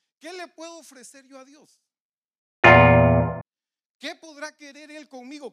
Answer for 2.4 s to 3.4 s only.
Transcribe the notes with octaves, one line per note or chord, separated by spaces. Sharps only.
E2 A#2 F4